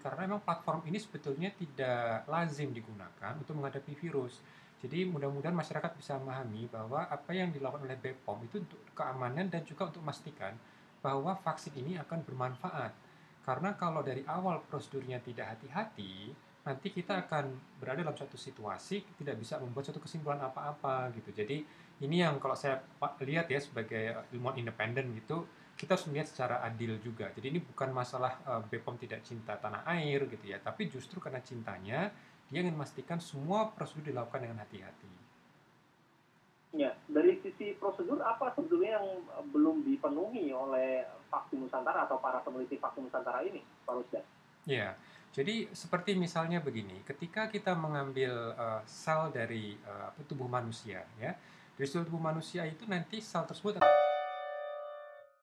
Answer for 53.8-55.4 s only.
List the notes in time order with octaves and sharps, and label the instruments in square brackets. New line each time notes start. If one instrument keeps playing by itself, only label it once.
[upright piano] C#5 D5 F5 F#5 D#6